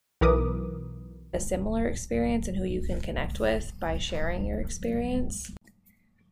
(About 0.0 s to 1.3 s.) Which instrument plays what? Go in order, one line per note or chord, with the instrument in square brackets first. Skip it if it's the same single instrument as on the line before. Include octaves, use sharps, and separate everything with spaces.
[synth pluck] B1 E3 A#4 B4 D6 D#6